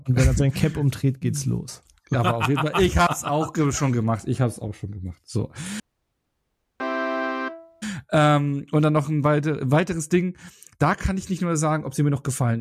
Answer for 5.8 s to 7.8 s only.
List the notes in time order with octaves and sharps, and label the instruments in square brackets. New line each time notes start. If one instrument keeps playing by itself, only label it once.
[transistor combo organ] C4 G4 [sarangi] E4